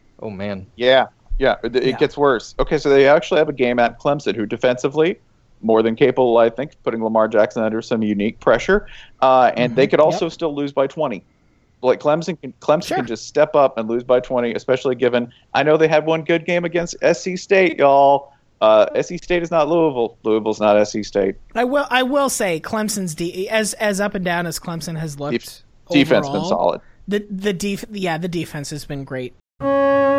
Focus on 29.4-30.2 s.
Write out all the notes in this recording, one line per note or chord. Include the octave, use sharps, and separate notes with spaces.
C#4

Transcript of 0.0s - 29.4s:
Oh man. Yeah, yeah, it, it Yeah. gets worse. Okay, so they actually have a game at Clemson, who defensively more than capable, I think, putting Lamar Jackson under some unique pressure, uh, and they could also still lose by twenty. Like Clemson, can, Clemson Sure. can just step up and lose by twenty, especially given I know they had one good game against SC State, y'all. Uh, SC State is not Louisville. Louisville's not SC State. I will, I will say Clemson's de- as as up and down as Clemson has looked. Def- defense been solid. The the def- yeah, the defense has been great.